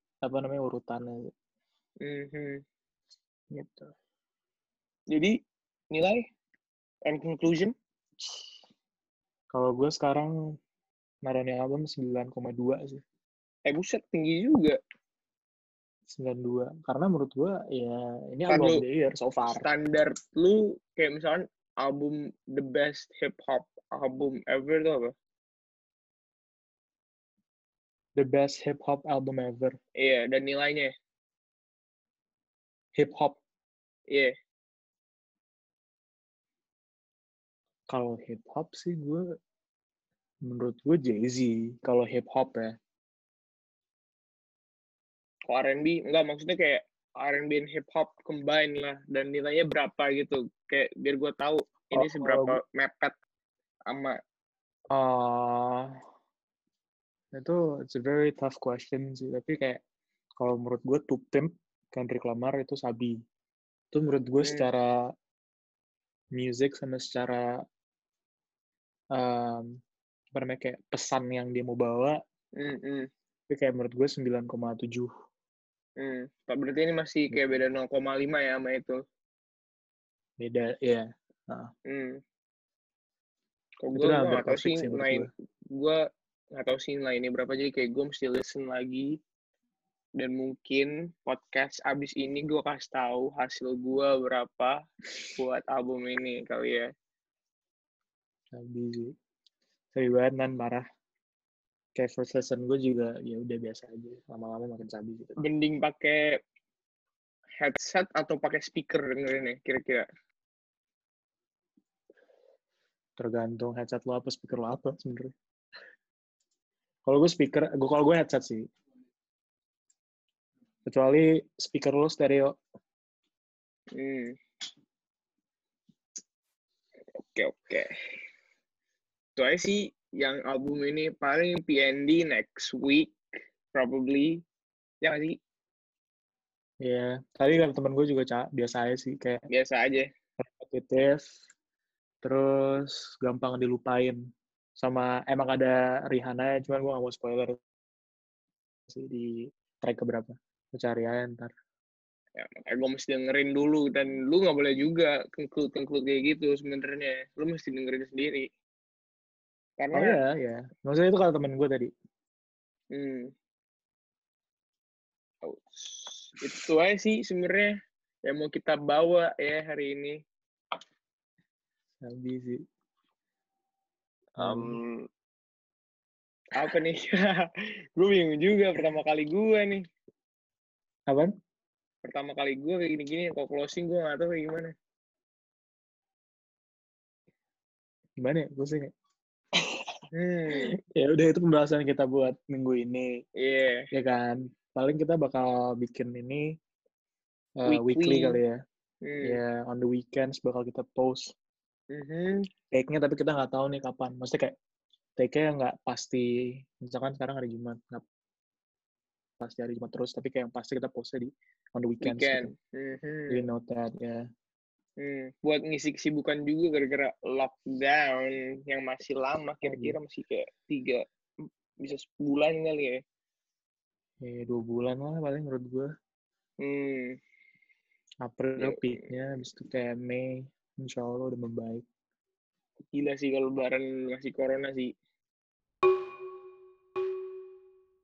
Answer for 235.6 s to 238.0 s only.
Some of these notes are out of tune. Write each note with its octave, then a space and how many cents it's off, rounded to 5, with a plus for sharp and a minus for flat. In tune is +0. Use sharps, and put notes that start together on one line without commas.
F#4 +20
F#4 +30